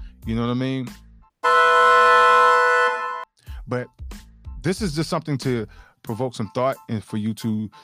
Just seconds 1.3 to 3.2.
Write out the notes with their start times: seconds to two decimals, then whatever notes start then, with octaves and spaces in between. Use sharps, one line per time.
1.44 B4 E5 A5 C6